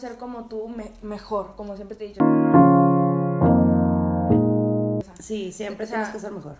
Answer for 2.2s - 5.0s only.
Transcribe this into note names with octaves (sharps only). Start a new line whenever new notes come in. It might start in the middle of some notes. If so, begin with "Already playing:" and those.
Already playing: D#3 A#3 C#4 F4
C#3 F3 C#4 F4
F2 D#3 A#3 D#4
A#2 G#3 D#4